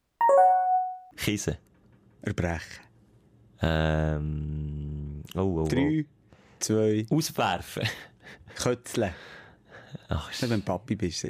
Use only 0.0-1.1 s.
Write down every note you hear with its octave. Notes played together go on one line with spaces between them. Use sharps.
A#5
C#5
F#5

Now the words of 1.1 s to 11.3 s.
Kissen. Erbrechen. Ähm, oh, oh, oh. Drei, zwei, Auswerfen. Kötzeln. Ach, Nicht, wenn du Papi bist.